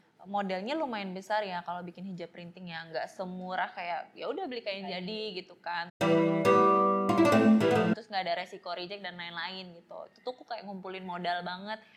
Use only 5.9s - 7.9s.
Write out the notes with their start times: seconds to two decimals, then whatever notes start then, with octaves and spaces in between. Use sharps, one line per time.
6.01 E3 G3
6.45 G3 B3
7.09 F4
7.18 E4
7.25 D4
7.32 A3 C4
7.60 E3 G3
7.71 B3
7.75 F3 A3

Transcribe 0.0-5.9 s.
modelnya lumayan besar ya kalau bikin hijab printing ya. Nggak semurah kayak ya udah beli kain jadi gitu kan.